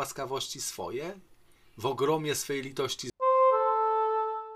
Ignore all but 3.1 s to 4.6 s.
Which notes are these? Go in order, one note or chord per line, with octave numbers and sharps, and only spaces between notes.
C5
A4